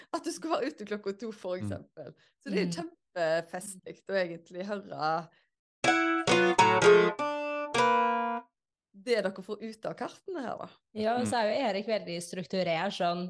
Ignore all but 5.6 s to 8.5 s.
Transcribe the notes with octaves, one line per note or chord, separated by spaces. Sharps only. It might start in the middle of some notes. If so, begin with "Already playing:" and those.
E4 F#5
F#3 B3 F4
A2 F#3 A#5
F3 G#3 A3
D4
A#3 B4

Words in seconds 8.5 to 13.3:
det dere får ut av kartene her, da. Ja, og så er jo Erik veldig strukturert sånn.